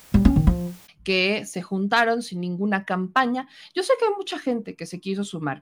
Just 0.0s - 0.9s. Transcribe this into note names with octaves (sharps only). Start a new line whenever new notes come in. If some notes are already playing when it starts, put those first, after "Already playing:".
G3
C#4
D#3
F3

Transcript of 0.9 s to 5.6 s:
que se juntaron sin ninguna campaña. Yo sé que hay mucha gente que se quiso sumar.